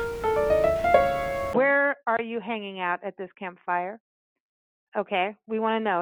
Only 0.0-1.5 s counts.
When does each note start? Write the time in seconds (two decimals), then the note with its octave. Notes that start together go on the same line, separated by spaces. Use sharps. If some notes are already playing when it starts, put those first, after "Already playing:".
Already playing: A#4
0.24 A4
0.36 D5
0.50 D#5
0.64 E5
0.84 F5
0.94 C#5